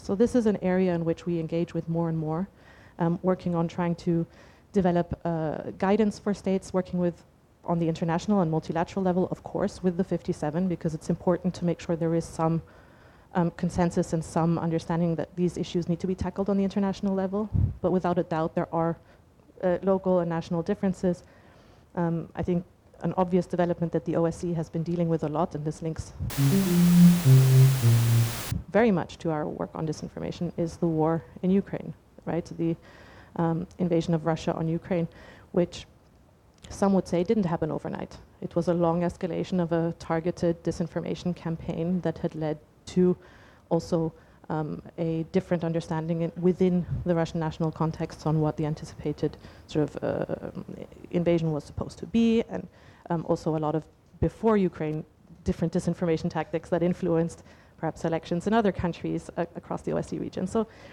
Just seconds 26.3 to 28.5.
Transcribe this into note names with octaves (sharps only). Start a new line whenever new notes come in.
C#3
G3
F3
C3
A#2